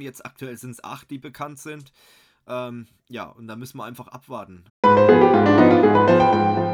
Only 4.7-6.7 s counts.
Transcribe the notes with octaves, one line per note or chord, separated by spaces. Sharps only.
G#2 B4
C5
F3 B3 G#4
G4
G#2 F4
D4
F3 B3 D#4
F4
G#2 G#4
B4
F3 B3 C5
G5
G#2 G5
F3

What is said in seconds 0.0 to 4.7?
Jetzt aktuell sind es 8, die bekannt sind. Ähm, ja, und da müssen wir einfach abwarten.